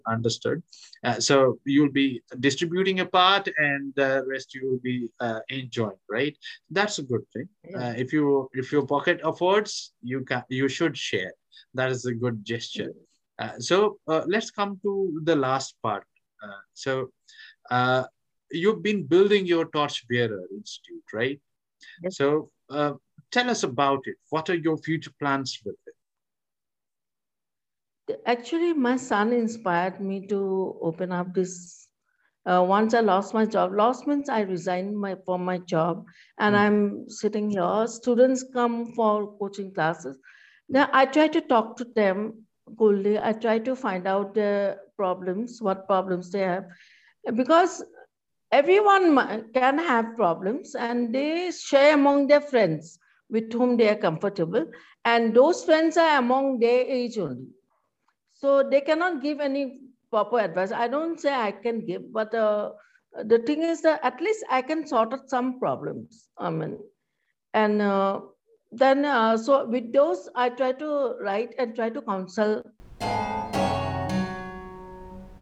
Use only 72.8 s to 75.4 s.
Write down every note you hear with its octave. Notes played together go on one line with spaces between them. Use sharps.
F2 A2 G#3 F5
F#2 C3 D#3 F#4 C#5
F#3